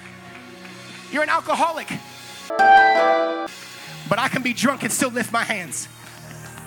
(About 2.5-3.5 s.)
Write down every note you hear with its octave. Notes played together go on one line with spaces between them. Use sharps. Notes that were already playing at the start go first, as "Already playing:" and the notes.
Already playing: E4 A4 D5
G5
B5
E4 B4 D5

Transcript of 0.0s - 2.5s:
You're an alcoholic,